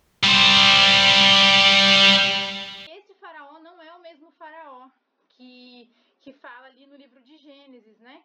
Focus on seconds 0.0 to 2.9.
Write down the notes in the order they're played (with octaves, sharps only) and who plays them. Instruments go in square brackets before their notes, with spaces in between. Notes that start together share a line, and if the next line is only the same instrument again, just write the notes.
[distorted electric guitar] G3 C5